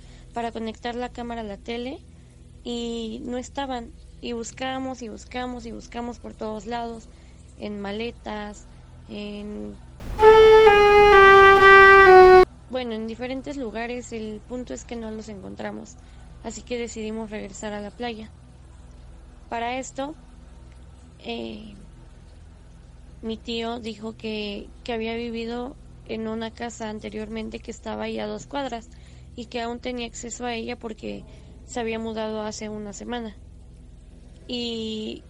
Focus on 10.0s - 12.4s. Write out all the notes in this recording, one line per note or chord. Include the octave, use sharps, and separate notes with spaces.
A4
G#4
G4
G4
F#4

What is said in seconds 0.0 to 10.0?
para conectar la cámara a la tele y no estaban y buscamos y buscamos y buscamos por todos lados en maletas, en